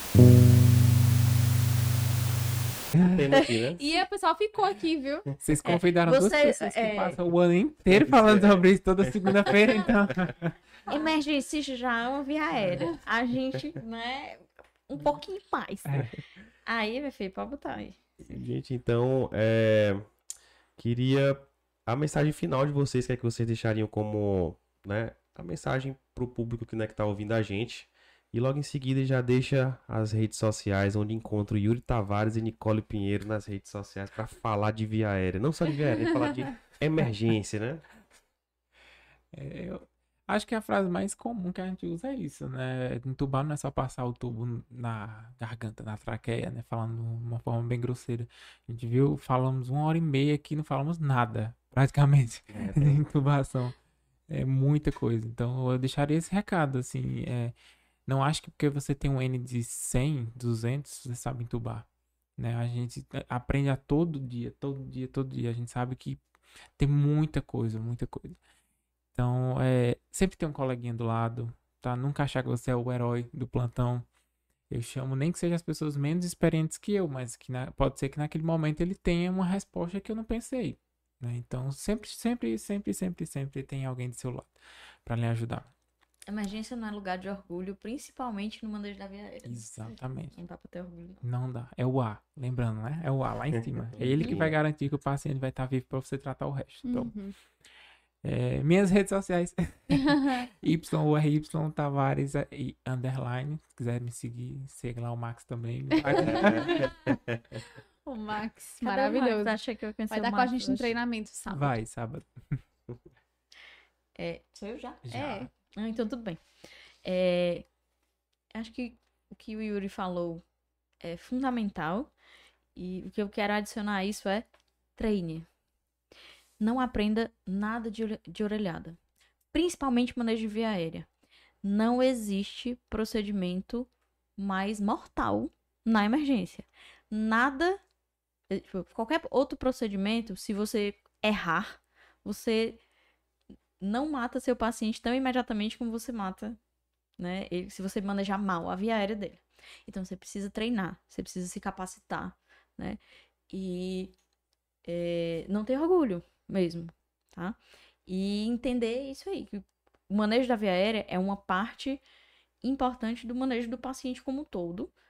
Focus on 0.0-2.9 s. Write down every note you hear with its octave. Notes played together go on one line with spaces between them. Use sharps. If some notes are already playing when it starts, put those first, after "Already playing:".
G2 B2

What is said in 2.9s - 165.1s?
esse tema aqui, né? E a pessoa ficou aqui, viu? Vocês convidaram duas você- pessoas que é- passam o ano inteiro falando sobre isso toda segunda-feira, então. emergencista já é uma via aérea. A gente, né, um pouquinho mais. Aí, meu filho, pode botar aí. Gente, então, é, queria a mensagem final de vocês, que é que vocês deixariam como, né, a mensagem pro público que, né, que tá ouvindo a gente. E logo em seguida já deixa as redes sociais onde encontro Yuri Tavares e Nicole Pinheiro nas redes sociais para falar de via aérea. Não só de via aérea, falar de emergência, né? É, eu acho que a frase mais comum que a gente usa é isso, né? Entubar não é só passar o tubo na garganta, na traqueia, né? Falando de uma forma bem grosseira. A gente viu, falamos uma hora e meia aqui, não falamos nada, praticamente, É, de intubação. É muita coisa. Então eu deixaria esse recado, assim. é, não acho que porque você tem um N de 100, 200, você sabe entubar. Né? A gente aprende a todo dia, todo dia, todo dia. A gente sabe que tem muita coisa, muita coisa. Então, é, sempre tem um coleguinha do lado, tá? Nunca achar que você é o herói do plantão. Eu chamo nem que sejam as pessoas menos experientes que eu, mas que na- pode ser que naquele momento ele tenha uma resposta que eu não pensei. Né? Então, sempre, sempre, sempre, sempre, sempre tem alguém do seu lado para lhe ajudar. Emergência não é lugar de orgulho, principalmente no manejo da via aérea. Exatamente. Não dá pra ter orgulho. Não dá. É o A. Lembrando, né? É o A lá em cima. É ele que vai garantir que o paciente vai estar vivo para você tratar o resto. Então, Uhum. é, minhas redes sociais. YURY Tavares e underline. Se quiser me seguir, segue lá o Max também. O Max, Cadê o maravilhoso. Max? Achei que eu Vai o dar com a gente no hoje. treinamento sábado. Vai, sábado. É, sou eu já? Já. É. Ah, então tudo bem. É, acho que o que o Yuri falou é fundamental. E o que eu quero adicionar a isso é treine. Não aprenda nada de, de orelhada. Principalmente manejo de via aérea. Não existe procedimento mais mortal na emergência. Nada. Eh, tipo, Qualquer outro procedimento, se você errar, você não mata seu paciente tão imediatamente como você mata, né? ele- se você manejar mal a via aérea dele. Então você precisa treinar, você precisa se capacitar, né? E é, não ter orgulho mesmo, tá? E entender isso aí, que o manejo da via aérea é uma parte importante do manejo do paciente como um todo,